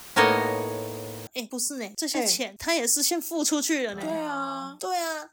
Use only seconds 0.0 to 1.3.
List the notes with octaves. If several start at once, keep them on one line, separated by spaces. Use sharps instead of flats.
A2 A#3 B3 D#4 C#5 D#5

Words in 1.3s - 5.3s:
哎，不是呢，这些钱他也是先付出去了呢。对啊，对啊。